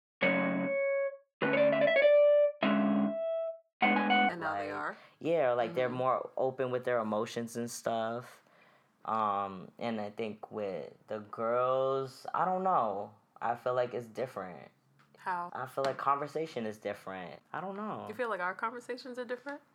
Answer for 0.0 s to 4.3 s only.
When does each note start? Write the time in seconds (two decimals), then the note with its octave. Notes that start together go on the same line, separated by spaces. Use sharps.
0.22 C#3 F#3 A3 C#4 C#5
1.42 D3 A3 C#4 B4
1.53 C#5
1.57 D5
1.72 E5
1.81 D5
1.87 E5
1.96 C#5
2.02 D5
2.63 D3 G#3 C#4 E5
3.82 A2 G#3 B3 D4 F#5
3.96 G#5
4.10 F#5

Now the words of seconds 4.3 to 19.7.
And now like, they are. Yeah, like mm-hmm. they're more open with their emotions and stuff. Um, and I think with the girls, I don't know. I feel like it's different. How? I feel like conversation is different. I don't know. You feel like our conversations are different?